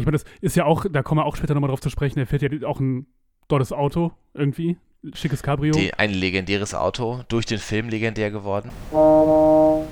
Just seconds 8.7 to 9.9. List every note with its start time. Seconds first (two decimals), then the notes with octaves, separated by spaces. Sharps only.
8.93 D#3
9.24 D#3